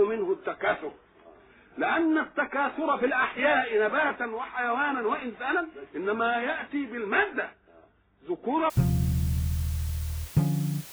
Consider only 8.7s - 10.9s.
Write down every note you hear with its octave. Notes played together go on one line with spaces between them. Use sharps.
D#1 C3 F3
D3 F3 C#4